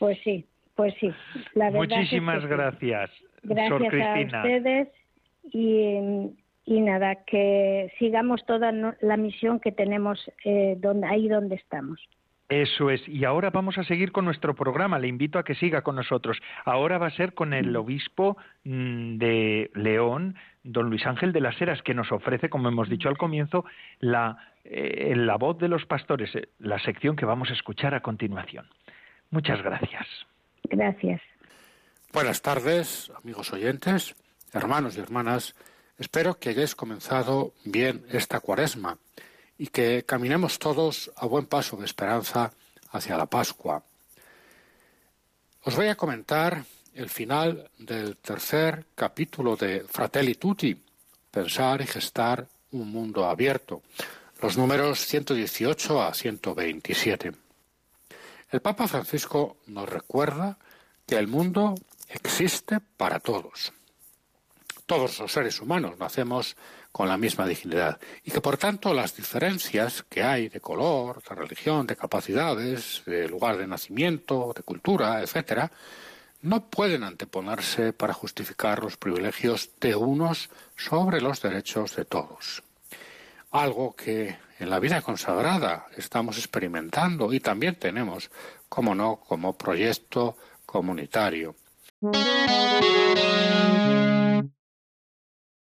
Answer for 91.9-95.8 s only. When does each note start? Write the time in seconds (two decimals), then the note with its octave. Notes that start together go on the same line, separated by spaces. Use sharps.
92.02 G#3
92.14 C#4
92.24 B3
92.48 G#3 B3
92.70 G#3
92.82 F#3
92.93 G#3
93.16 F#3 G#3
93.84 C#3